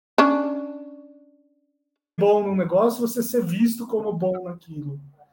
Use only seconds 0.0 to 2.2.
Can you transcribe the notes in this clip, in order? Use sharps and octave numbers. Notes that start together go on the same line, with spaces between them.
C#4 D4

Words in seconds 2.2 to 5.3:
bom no negócio, você ser visto como bom naquilo.